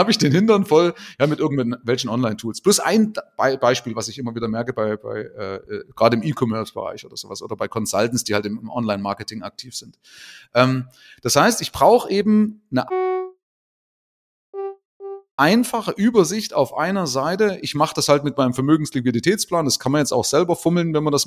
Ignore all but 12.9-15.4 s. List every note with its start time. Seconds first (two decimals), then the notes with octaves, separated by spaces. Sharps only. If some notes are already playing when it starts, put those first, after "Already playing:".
Already playing: F#4
14.54 G4
15.01 G4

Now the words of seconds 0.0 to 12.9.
habe ich den Hintern voll, ja, mit irgendwelchen Online-Tools. Plus ein Be Beispiel, was ich immer wieder merke bei, bei äh, äh, gerade im E-Commerce-Bereich oder sowas oder bei Consultants, die halt im, im Online-Marketing aktiv sind. Ähm, das heißt, ich brauche eben eine